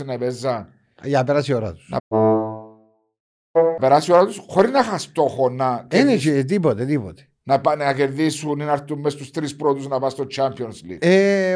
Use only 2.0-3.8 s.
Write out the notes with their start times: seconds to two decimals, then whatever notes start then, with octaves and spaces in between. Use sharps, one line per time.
2.12 A2
3.55 E3